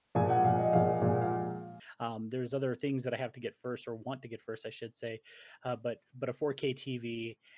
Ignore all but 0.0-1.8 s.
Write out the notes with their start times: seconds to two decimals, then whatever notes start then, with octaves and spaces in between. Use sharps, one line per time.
0.15 A#2 F3 G#3 G#5
0.30 F#5
0.44 A#2 F3 G#3 F5
0.59 D#5
0.73 A#2 F3 G#3 F5
1.02 A#2 F3 G#3
1.22 F5